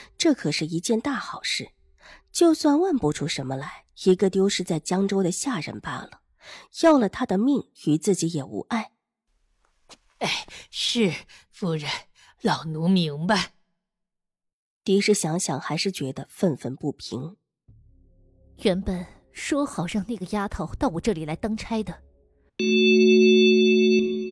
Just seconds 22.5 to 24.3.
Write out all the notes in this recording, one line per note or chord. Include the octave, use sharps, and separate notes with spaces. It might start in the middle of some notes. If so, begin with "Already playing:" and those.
A3 F#4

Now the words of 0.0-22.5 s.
这可是一件大好事。就算问不出什么来，一个丢失在江州的下人罢了。要了他的命，与自己也无碍。哎，是夫人，老奴明白。狄氏想想，还是觉得愤愤不平。原本说好让那个丫头到我这里来当差的，